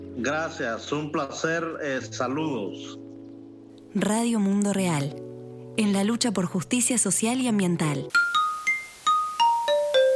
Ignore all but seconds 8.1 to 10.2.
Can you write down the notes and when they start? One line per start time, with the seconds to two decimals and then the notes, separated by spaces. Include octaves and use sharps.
8.15 F6
8.35 D#6
8.67 C7
9.07 D#6
9.40 A#5
9.68 D5
9.94 C5